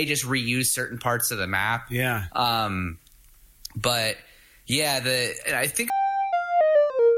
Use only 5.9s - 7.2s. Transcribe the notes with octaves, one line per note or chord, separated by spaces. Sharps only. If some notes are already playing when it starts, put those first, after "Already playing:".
Already playing: G5
F5
D#5
D5
C5
A#4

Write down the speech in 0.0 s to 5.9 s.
just reuse certain parts of the map. Yeah. Um, but yeah, the I think